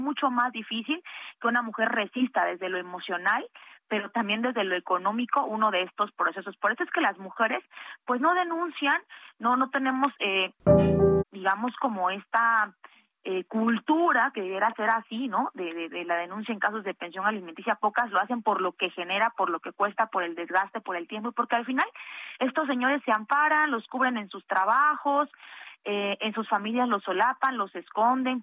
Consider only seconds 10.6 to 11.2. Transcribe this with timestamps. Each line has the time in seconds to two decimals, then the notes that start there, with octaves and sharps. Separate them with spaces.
10.67 E2 C#3 G3 D5
10.99 G4